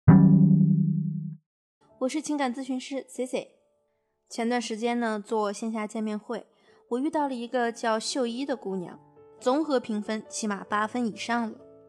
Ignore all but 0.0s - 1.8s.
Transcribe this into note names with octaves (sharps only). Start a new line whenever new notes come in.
D#3 F#3 G3 C#4